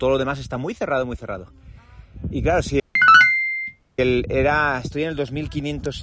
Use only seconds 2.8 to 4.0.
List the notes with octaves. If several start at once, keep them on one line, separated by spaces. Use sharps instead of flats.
C7
F#6
E6
F#6
C7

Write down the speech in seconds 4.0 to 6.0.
el era, estoy en el 2500